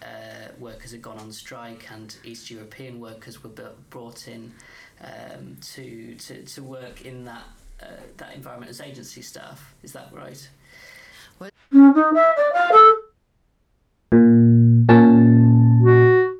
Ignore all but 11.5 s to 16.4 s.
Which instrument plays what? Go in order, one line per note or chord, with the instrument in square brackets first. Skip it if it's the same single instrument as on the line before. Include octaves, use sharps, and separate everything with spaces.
[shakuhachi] C#4
D#4
E5
D5
F5
A4
[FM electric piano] A#2
A#2 C#4 A5
[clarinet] F#4